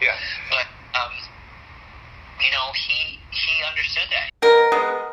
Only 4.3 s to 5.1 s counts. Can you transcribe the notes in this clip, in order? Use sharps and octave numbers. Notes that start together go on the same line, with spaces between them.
B2 A#4
G#3 B3